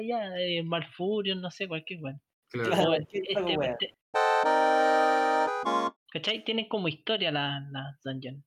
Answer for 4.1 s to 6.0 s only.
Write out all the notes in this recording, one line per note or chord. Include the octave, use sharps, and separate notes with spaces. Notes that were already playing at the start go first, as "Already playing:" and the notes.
A4 C5 D#5 F#5 G5 A5
C4 D#4 A#4 D5 D#5 G5
G#4 B4 G5
G#3 A#3 C#4 F4 F5 C#6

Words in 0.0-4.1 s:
allá, eh, Malfurion, no sé, cualquier weón. Claro. Claro. O qué este- este-